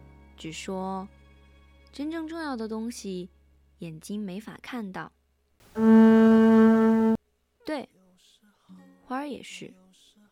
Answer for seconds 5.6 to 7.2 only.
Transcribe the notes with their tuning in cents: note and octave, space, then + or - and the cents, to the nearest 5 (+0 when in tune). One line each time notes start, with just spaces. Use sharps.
A3 +25